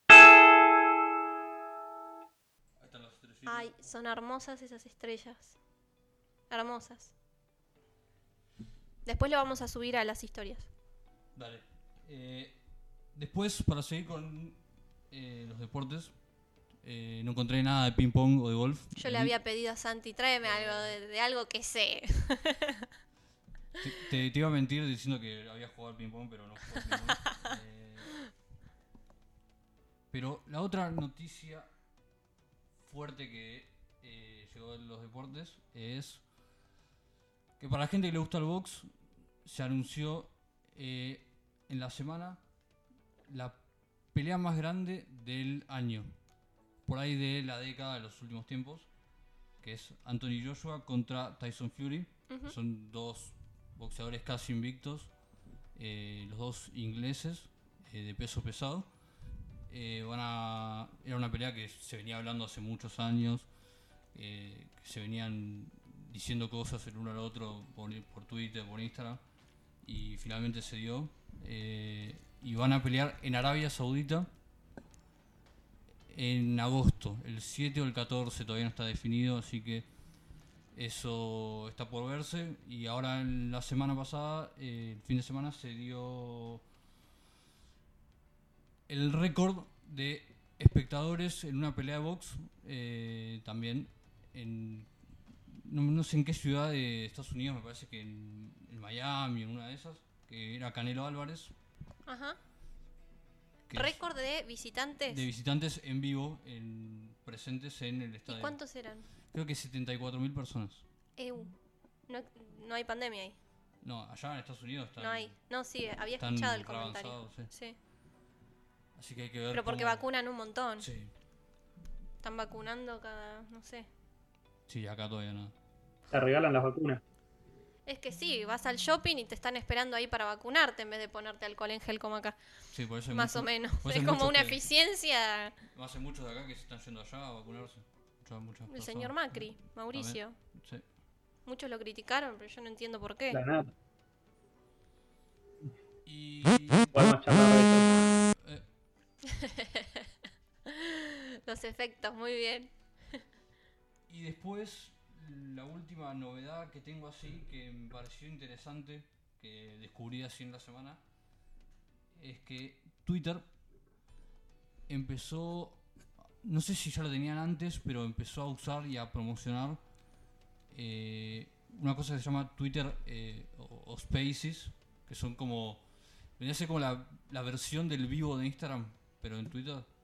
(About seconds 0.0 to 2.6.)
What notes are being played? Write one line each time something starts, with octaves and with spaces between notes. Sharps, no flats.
E4 G#4 A4